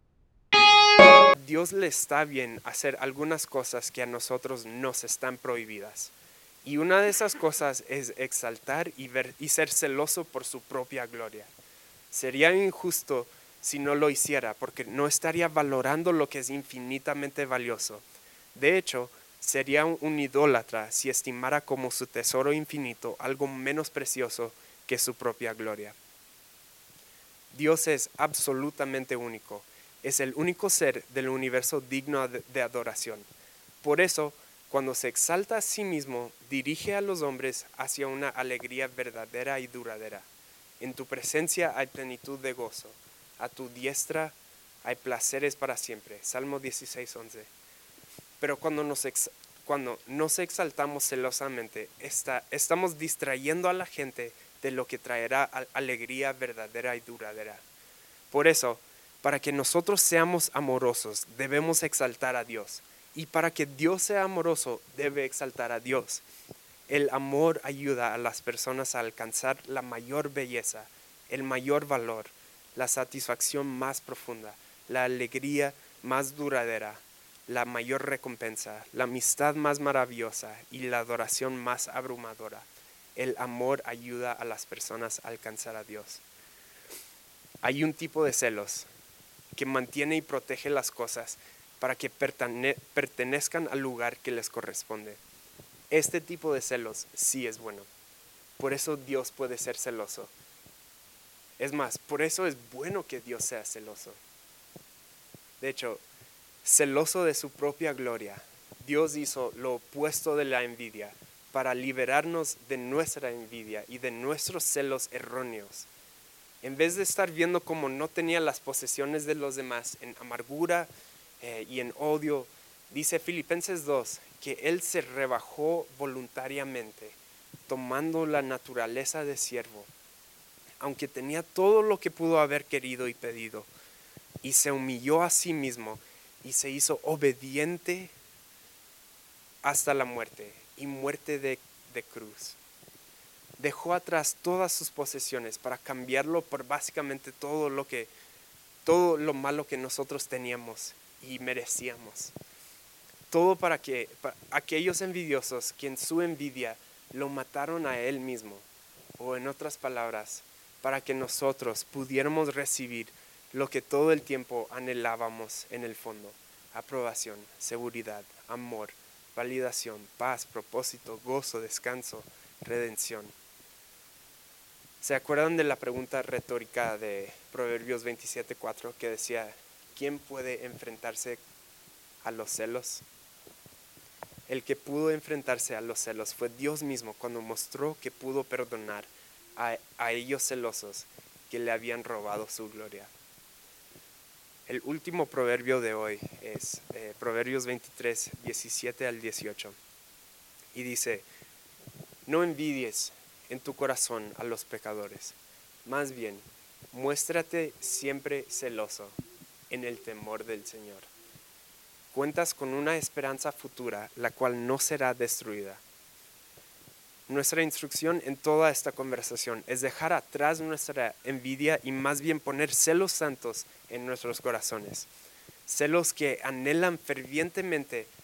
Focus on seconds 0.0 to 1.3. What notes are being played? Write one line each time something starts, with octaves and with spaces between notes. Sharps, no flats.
G#4
C#5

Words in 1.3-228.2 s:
Dios le está bien hacer algunas cosas que a nosotros nos están prohibidas. Y una de esas cosas es exaltar y, ver, y ser celoso por su propia gloria. Sería injusto si no lo hiciera, porque no estaría valorando lo que es infinitamente valioso. De hecho, sería un idólatra si estimara como su tesoro infinito algo menos precioso que su propia gloria. Dios es absolutamente único. Es el único ser del universo digno de adoración. Por eso, cuando se exalta a sí mismo, dirige a los hombres hacia una alegría verdadera y duradera. En tu presencia hay plenitud de gozo. A tu diestra hay placeres para siempre. Salmo 16, 11. Pero cuando nos, cuando nos exaltamos celosamente, está, estamos distrayendo a la gente de lo que traerá alegría verdadera y duradera. Por eso, para que nosotros seamos amorosos, debemos exaltar a Dios. Y para que Dios sea amoroso, debe exaltar a Dios. El amor ayuda a las personas a alcanzar la mayor belleza, el mayor valor, la satisfacción más profunda, la alegría más duradera, la mayor recompensa, la amistad más maravillosa y la adoración más abrumadora. El amor ayuda a las personas a alcanzar a Dios. Hay un tipo de celos que mantiene y protege las cosas para que pertenezcan al lugar que les corresponde. Este tipo de celos sí es bueno. Por eso Dios puede ser celoso. Es más, por eso es bueno que Dios sea celoso. De hecho, celoso de su propia gloria, Dios hizo lo opuesto de la envidia para liberarnos de nuestra envidia y de nuestros celos erróneos. En vez de estar viendo como no tenía las posesiones de los demás en amargura eh, y en odio, dice Filipenses 2 que Él se rebajó voluntariamente, tomando la naturaleza de siervo, aunque tenía todo lo que pudo haber querido y pedido, y se humilló a sí mismo y se hizo obediente hasta la muerte y muerte de, cruz. Dejó atrás todas sus posesiones para cambiarlo por básicamente todo lo que todo lo malo que nosotros teníamos y merecíamos. Todo para que aquellos envidiosos que en su envidia lo mataron a él mismo, o en otras palabras, para que nosotros pudiéramos recibir lo que todo el tiempo anhelábamos en el fondo, aprobación, seguridad, amor, validación, paz, propósito, gozo, descanso, redención. ¿Se acuerdan de la pregunta retórica de Proverbios 27.4 que decía, ¿quién puede enfrentarse a los celos? El que pudo enfrentarse a los celos fue Dios mismo cuando mostró que pudo perdonar a, a ellos celosos que le habían robado su gloria. El último proverbio de hoy es eh, Proverbios 23, 17 al 18. Y dice, no envidies en tu corazón a los pecadores, más bien, muéstrate siempre celoso en el temor del Señor. Cuentas con una esperanza futura, la cual no será destruida nuestra instrucción en toda esta conversación es dejar atrás nuestra envidia y más bien poner celos santos en nuestros corazones. Celos que anhelan fervientemente